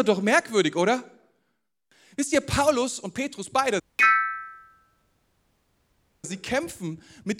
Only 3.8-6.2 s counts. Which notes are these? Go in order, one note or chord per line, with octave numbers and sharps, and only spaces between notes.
E6 G6 A6 B6 C#7 D#7